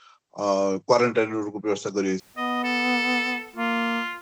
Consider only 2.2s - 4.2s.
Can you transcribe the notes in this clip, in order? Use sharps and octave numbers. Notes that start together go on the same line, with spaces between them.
B3 D#5
A4
A#3 F4